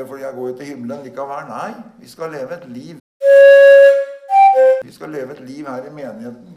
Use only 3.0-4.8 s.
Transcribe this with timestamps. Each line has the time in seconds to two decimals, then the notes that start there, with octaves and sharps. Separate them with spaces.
3.22 C#5
4.30 G5
4.55 C5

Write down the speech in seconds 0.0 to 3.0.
fordi jeg går jo til himmelen likevel. Nei, vi skal leve et liv.